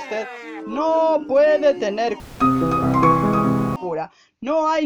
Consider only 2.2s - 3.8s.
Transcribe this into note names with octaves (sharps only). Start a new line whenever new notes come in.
C3 D#6
E3
D#6
C2
C6
E3 C#6
G#3
D#6
C3